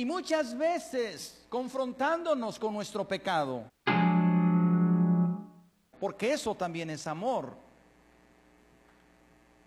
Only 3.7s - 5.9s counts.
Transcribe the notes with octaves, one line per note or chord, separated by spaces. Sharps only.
F3 F#3 G#3 D4 F4 G#4